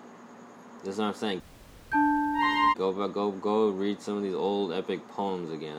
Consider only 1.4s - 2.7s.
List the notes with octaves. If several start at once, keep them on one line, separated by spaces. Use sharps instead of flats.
D4 A5 G6
A#5 C6